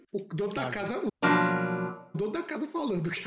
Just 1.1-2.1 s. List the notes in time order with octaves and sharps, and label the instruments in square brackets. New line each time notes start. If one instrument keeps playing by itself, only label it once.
[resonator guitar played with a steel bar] B2 F3 F#3 A#3 D4